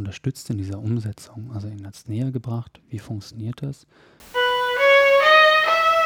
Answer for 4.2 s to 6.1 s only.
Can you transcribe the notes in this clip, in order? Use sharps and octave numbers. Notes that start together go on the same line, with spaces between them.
B4
C#5
D#5
E5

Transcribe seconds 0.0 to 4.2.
unterstützt in dieser Umsetzung. Also ihnen hat es näher gebracht, wie funktioniert das,